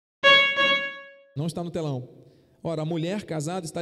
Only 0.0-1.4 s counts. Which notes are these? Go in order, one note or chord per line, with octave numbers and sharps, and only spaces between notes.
C#5
C#5